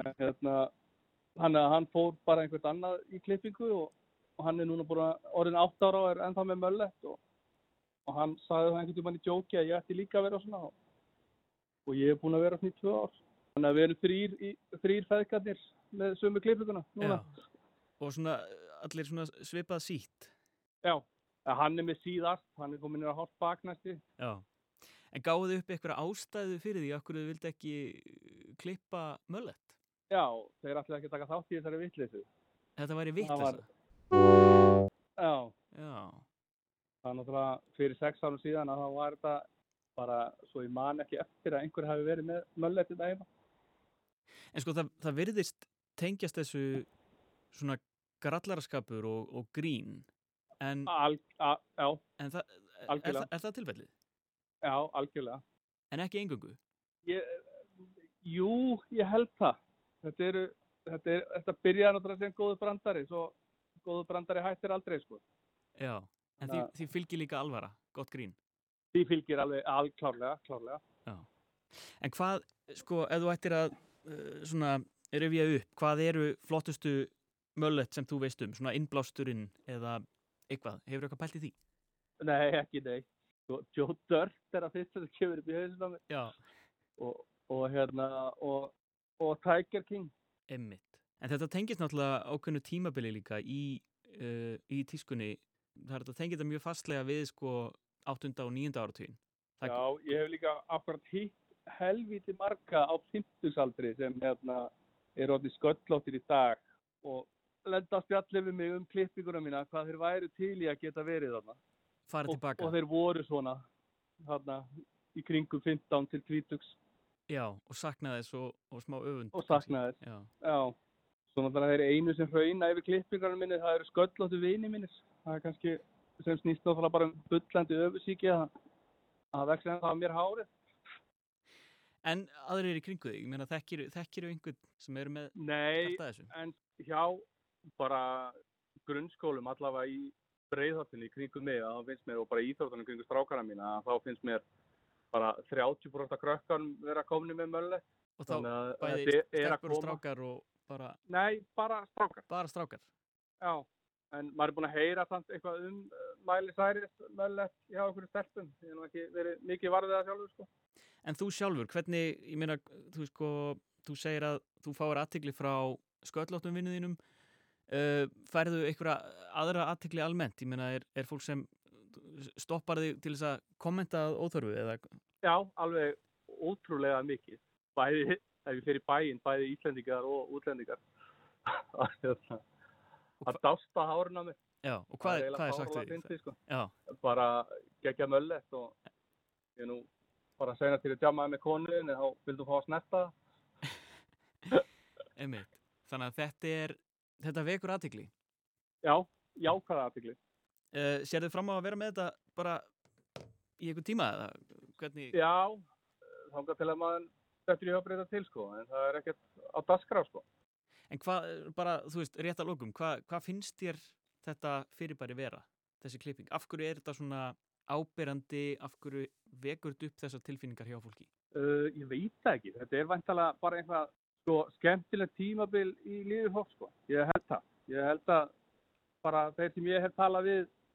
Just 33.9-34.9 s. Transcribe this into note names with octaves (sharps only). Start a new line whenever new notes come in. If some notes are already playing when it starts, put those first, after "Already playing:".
G2 F#4